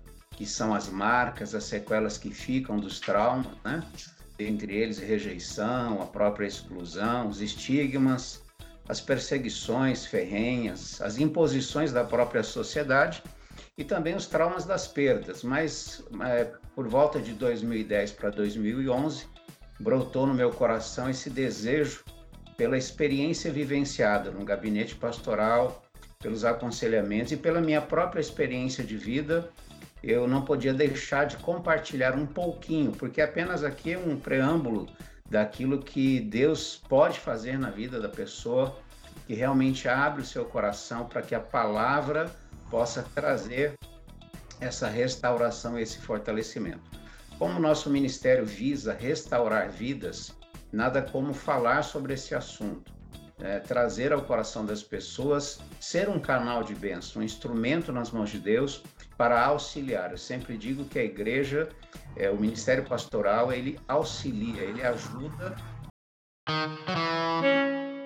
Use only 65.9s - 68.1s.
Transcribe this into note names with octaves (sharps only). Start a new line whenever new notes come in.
D#3
F#3
E3
C#4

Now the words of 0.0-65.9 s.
que são as marcas, as sequelas que ficam dos traumas, né? Entre eles rejeição, a própria exclusão, os estigmas, as perseguições ferrenhas, as imposições da própria sociedade e também os traumas das perdas. Mas é, por volta de 2010 para 2011, brotou no meu coração esse desejo pela experiência vivenciada no gabinete pastoral, pelos aconselhamentos e pela minha própria experiência de vida eu não podia deixar de compartilhar um pouquinho, porque apenas aqui é um preâmbulo daquilo que Deus pode fazer na vida da pessoa, que realmente abre o seu coração para que a palavra possa trazer essa restauração, esse fortalecimento. Como o nosso ministério visa restaurar vidas, nada como falar sobre esse assunto. É, trazer ao coração das pessoas, ser um canal de bênção, um instrumento nas mãos de Deus para auxiliar. Eu sempre digo que a igreja, é, o ministério pastoral, ele auxilia, ele ajuda